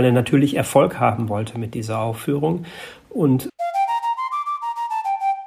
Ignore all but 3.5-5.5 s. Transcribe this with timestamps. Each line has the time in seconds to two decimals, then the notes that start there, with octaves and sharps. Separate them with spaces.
3.59 F5
3.74 G5
3.88 A#5
4.03 A#5
4.17 C6
4.32 D6
4.46 D6
4.62 A#5
4.76 A#5
4.90 A5
5.05 G5
5.20 G5